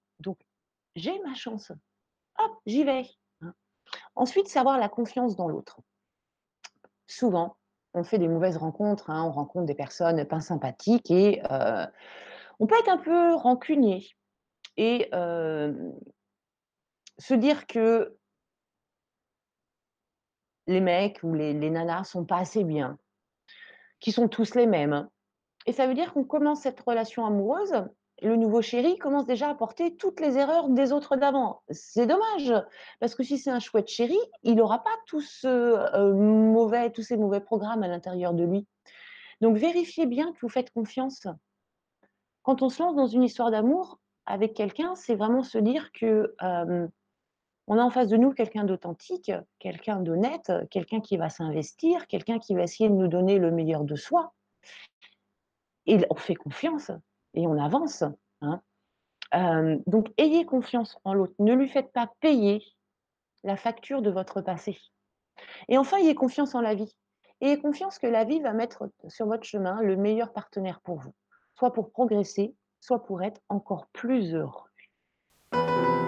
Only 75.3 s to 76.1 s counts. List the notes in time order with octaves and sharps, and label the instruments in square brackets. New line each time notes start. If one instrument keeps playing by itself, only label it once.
[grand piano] E2 [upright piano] B4
[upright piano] B4
[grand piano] C3 F3
[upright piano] B4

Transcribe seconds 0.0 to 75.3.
donc, j'ai ma chance. Hop, j'y vais. Ensuite, savoir la confiance dans l'autre. Souvent, on fait des mauvaises rencontres, hein, on rencontre des personnes pas sympathiques et euh, on peut être un peu rancunier et euh, se dire que les mecs ou les, les nanas sont pas assez bien, qui sont tous les mêmes. Et ça veut dire qu'on commence cette relation amoureuse, le nouveau chéri commence déjà à porter toutes les erreurs des autres d'avant. C'est dommage, parce que si c'est un chouette chéri, il n'aura pas euh, mauvais, tous ces mauvais programmes à l'intérieur de lui. Donc vérifiez bien que vous faites confiance. Quand on se lance dans une histoire d'amour avec quelqu'un, c'est vraiment se dire que euh, on a en face de nous quelqu'un d'authentique, quelqu'un d'honnête, quelqu'un qui va s'investir, quelqu'un qui va essayer de nous donner le meilleur de soi. Et on fait confiance et on avance. Hein. Euh, donc, ayez confiance en l'autre. Ne lui faites pas payer la facture de votre passé. Et enfin, ayez confiance en la vie. Ayez confiance que la vie va mettre sur votre chemin le meilleur partenaire pour vous, soit pour progresser, soit pour être encore plus heureux.